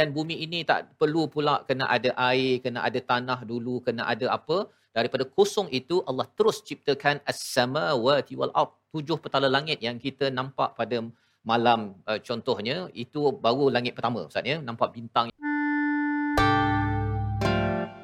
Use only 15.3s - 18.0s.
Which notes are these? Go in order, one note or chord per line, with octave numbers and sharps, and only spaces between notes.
D4
C2 G#2 G4 A4
F3 G3 A3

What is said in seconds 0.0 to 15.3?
dan bumi ini tak perlu pula kena ada air kena ada tanah dulu kena ada apa. Daripada kosong itu Allah terus ciptakan as-samawati wal ard tujuh petala langit yang kita nampak pada malam uh, contohnya itu baru langit pertama ustaz ya. Nampak bintang